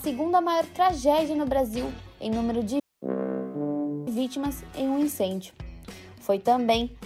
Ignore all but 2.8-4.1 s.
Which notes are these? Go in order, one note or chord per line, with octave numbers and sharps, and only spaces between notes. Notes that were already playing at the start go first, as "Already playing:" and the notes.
C2
D3